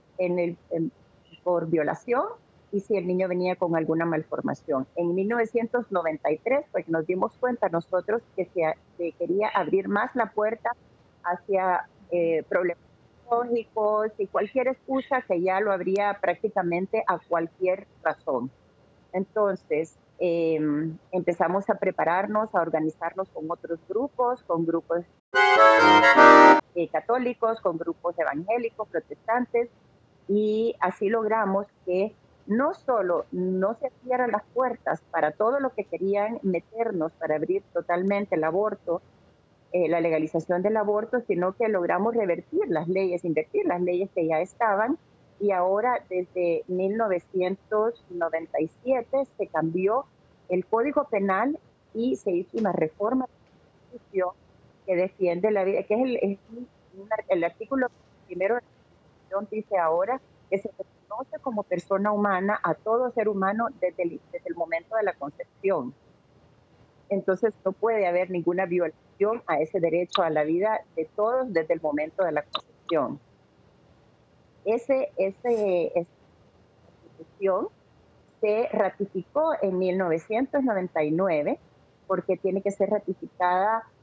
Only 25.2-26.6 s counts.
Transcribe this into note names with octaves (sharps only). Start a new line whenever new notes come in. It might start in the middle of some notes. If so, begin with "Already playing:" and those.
G4 G#4 C5 F#5 C6 F#6
E4 A4 C#5
G#2 F3 A#4 C5 C6 G6
C#5 F5 A#5 B5
F3 A#3 C4 D4 D#4 G4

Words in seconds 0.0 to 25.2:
en el, por violación y si el niño venía con alguna malformación. En 1993, pues nos dimos cuenta nosotros que se, quería abrir más la puerta hacia eh, problemas lógicos y cualquier excusa que ya lo habría prácticamente a cualquier razón. Entonces, em, empezamos a prepararnos, a organizarnos con otros grupos, con grupos